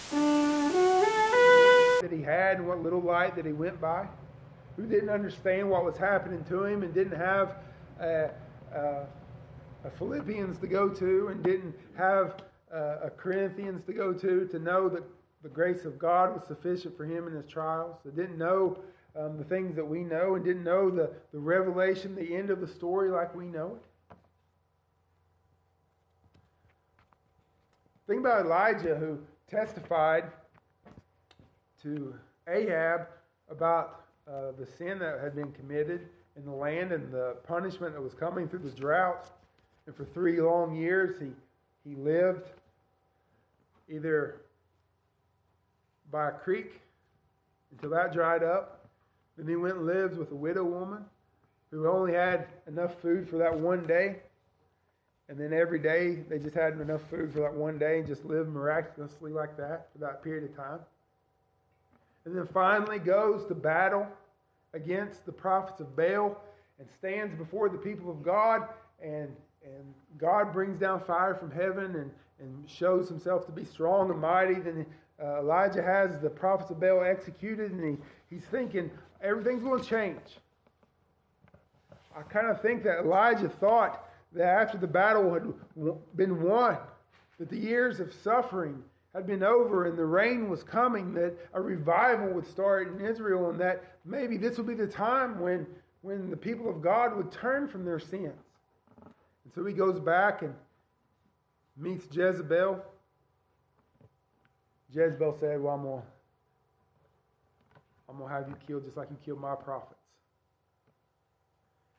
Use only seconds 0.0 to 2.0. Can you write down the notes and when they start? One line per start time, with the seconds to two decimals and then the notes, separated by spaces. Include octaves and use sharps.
0.12 D4
0.73 F#4
1.03 A4
1.33 B4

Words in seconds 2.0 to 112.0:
that he had and what little light that he went by? who didn't understand what was happening to him and didn't have a, a, a Philippians to go to and didn't have a, a Corinthians to go to to know that the grace of God was sufficient for him in his trials. That didn't know um, the things that we know and didn't know the, the revelation, the end of the story like we know it. Think about Elijah who testified to Ahab about uh, the sin that had been committed in the land and the punishment that was coming through the drought. And for three long years, he, he lived either by a creek until that dried up. Then he went and lived with a widow woman who only had enough food for that one day. And then every day they just had enough food for that one day and just lived miraculously like that for that period of time. And then finally goes to battle against the prophets of Baal and stands before the people of God and and God brings down fire from heaven and, and shows himself to be strong and mighty. Then uh, Elijah has the prophets of Baal executed, and he, he's thinking everything's going to change. I kind of think that Elijah thought that after the battle had been won, that the years of suffering had been over and the rain was coming, that a revival would start in Israel, and that maybe this would be the time when, when the people of God would turn from their sins. And so he goes back and meets Jezebel. Jezebel said, Well, I'm going I'm gonna have you killed just like you killed my prophets.